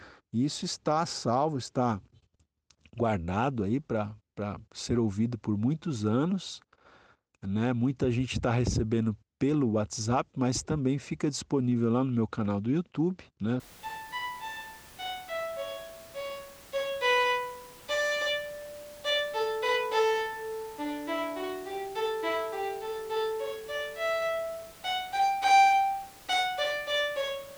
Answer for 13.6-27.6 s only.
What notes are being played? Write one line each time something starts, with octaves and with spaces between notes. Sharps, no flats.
A5
B5
A5
F#5
E5
C#5
C#5
C#5
B4
D5
D5
A4
B4
A4
D4
E4
F#4
G4
A4
E4
G4
A4
A4
C#5
D5
E5
F#5
G5
G5
F#5
D5
D5
C#5